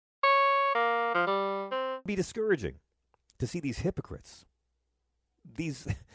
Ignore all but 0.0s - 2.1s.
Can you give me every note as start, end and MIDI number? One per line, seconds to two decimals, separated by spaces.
0.24 0.71 73
0.75 1.13 58
1.15 1.25 53
1.27 1.66 55
1.72 1.95 60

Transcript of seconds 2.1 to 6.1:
be discouraging to see these hypocrites, these,